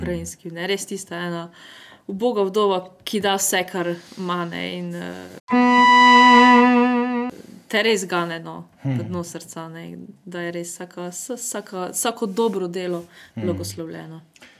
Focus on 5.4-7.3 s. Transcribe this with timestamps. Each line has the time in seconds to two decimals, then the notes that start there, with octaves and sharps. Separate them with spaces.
5.51 B3 B5
5.89 B3